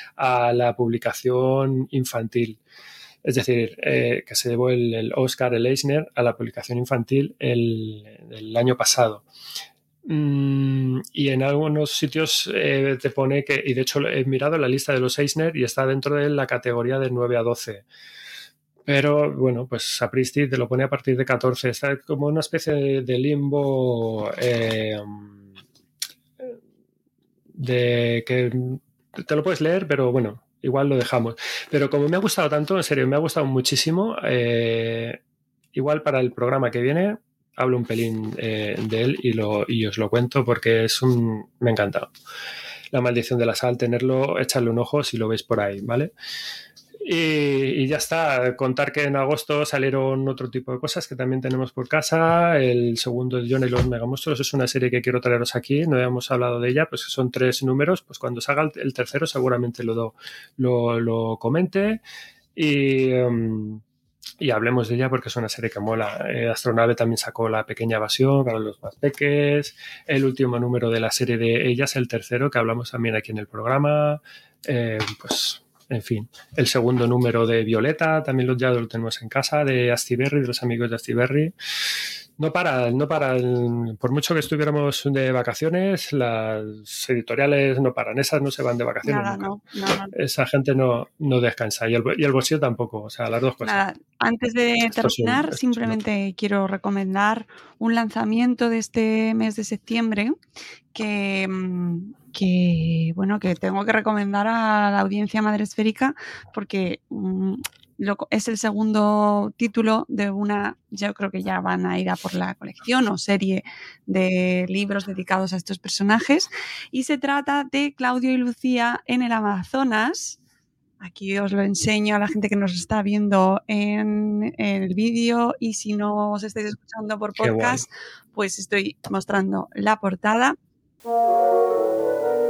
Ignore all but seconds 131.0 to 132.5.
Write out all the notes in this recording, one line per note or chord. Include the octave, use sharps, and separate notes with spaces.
A#3 A#4
G#4
F#3
B4
F#3 A#4
A4
A2
B4
D3 B4
B3 A#4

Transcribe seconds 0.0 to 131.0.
a la publicación infantil. Es decir, eh, que se llevó el, el, Oscar, el Eisner, a la publicación infantil el, el año pasado. Mm, y en algunos sitios eh, te pone que, y de hecho he mirado la lista de los Eisner y está dentro de la categoría de 9 a 12. Pero bueno, pues Sapristi te lo pone a partir de 14. Está como una especie de, de limbo eh, de que te lo puedes leer, pero bueno, igual lo dejamos. Pero como me ha gustado tanto, en serio, me ha gustado muchísimo, eh, igual para el programa que viene hablo un pelín eh, de él y, lo, y os lo cuento porque es un... me ha encantado. La maldición de la sal, tenerlo, echarle un ojo si lo veis por ahí, ¿vale? Y, ya está, contar que en agosto salieron otro tipo de cosas que también tenemos por casa. El segundo de John y los Megamonstruos es una serie que quiero traeros aquí, no habíamos hablado de ella, pues son tres números, pues cuando salga el, tercero seguramente lo, lo, lo comente. Y, um, y hablemos de ella porque es una serie que mola. Eh, Astronave también sacó La Pequeña Evasión para los más peques. El último número de la serie de ellas, el tercero, que hablamos también aquí en el programa. Eh, pues, en fin. El segundo número de Violeta, también lo, ya lo tenemos en casa, de Astiberri, de los amigos de Astiberri. No para, no para. Por mucho que estuviéramos de vacaciones, las editoriales no paran. Esas no se van de vacaciones. Esa gente no, no descansa. Y el, y el, bolsillo tampoco. O sea, las dos cosas. Antes de terminar, simplemente quiero recomendar un lanzamiento de este mes de septiembre que, que, bueno, que tengo que recomendar a la audiencia madre esférica porque mm, es el segundo título de una, yo creo que ya van a ir a por la colección o serie de libros dedicados a estos personajes. Y se trata de Claudio y Lucía en el Amazonas. Aquí os lo enseño a la gente que nos está viendo en, el vídeo y si no os estáis escuchando por podcast, pues estoy mostrando la portada.